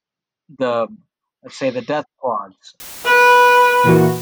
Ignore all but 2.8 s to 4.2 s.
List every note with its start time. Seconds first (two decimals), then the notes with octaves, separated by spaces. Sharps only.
3.05 B4
3.83 A#2 E3 F#4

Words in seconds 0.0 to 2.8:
the let's say the death squads.